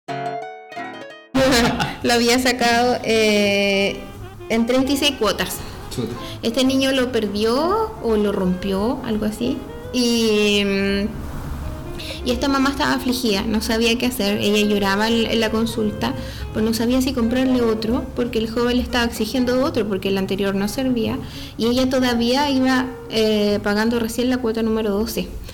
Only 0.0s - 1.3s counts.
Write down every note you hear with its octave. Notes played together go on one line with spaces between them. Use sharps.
C#3 F#3 A3 C#4 F5
F5
F#5
D#5
A2 F#3 C4 F5
F#5
D#5
C#5
D#5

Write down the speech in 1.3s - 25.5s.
lo, había, sacado eh, en 36 cuotas. Este niño lo perdió o lo rompió, algo así. Y, y esta mamá estaba afligida, no sabía qué hacer. Ella lloraba en la consulta, pues no sabía si comprarle otro, porque el joven le estaba exigiendo otro, porque el anterior no servía. Y ella todavía iba eh, pagando recién la cuota número 12.